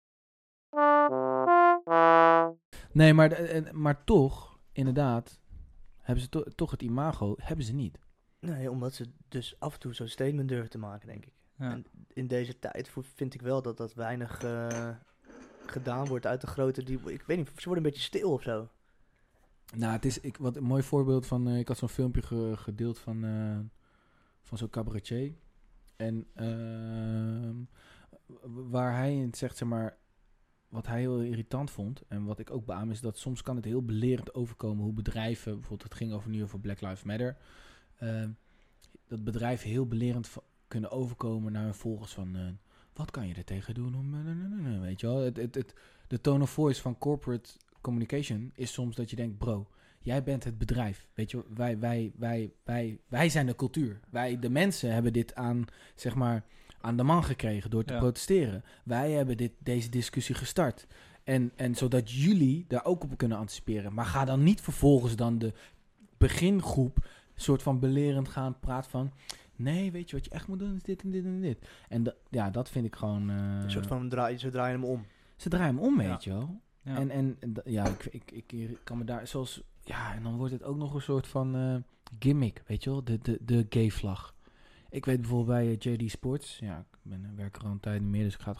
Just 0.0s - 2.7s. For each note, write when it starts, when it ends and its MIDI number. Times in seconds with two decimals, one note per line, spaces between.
0.76 1.07 62
1.09 1.45 48
1.47 1.73 65
1.90 2.45 52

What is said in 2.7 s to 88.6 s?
Nee, maar, en- maar toch, inderdaad, hebben ze to- toch het imago, hebben ze niet. nee, omdat ze dus af en toe zo'n statement durven te maken, denk ik. Ja. En in deze tijd vind ik wel dat dat weinig eh, gedaan wordt uit de grote... Die, ik weet niet, ze worden een beetje stil of zo. Nou, het is ik, wat een mooi voorbeeld van. eh, ik had zo'n filmpje ge- gedeeld van, eh, van zo'n cabaretier. En ehm, waar hij in zegt, zeg maar. Wat hij heel irritant vond. En wat ik ook beaam is dat soms kan het heel belerend overkomen hoe bedrijven. Bijvoorbeeld, het ging over nu over Black Lives Matter. ehm, dat bedrijven heel belerend kunnen overkomen naar hun volgers van. eh, wat kan je er tegen doen om. eh, weet je wel? Het, het, het, de tone of voice van corporate communication is soms dat je denkt, bro, jij bent het bedrijf. Weet je, wij, wij, wij, wij, wij zijn de cultuur. Wij, de mensen, hebben dit aan, zeg maar, aan de man gekregen door te Ja. protesteren. Wij hebben dit, deze discussie gestart. En, en zodat jullie daar ook op kunnen anticiperen. Maar ga dan niet vervolgens dan de begingroep soort van belerend gaan praten van... Nee, weet je wat je echt moet doen is dit en dit en dit. En da- ja, dat vind ik gewoon... eh, Een soort van, draai, ze draaien hem om. Ze draaien hem om, Ja. weet je wel. Ja. En, en ja, ik, ik, ik, ik kan me daar zoals. Ja, en dan wordt het ook nog een soort van eh, gimmick, weet je wel? De, de, de gay vlag. Ik weet bijvoorbeeld bij eh, JD Sports. Ja, ik ben, eh, werk er al een tijd niet meer, dus ik ga het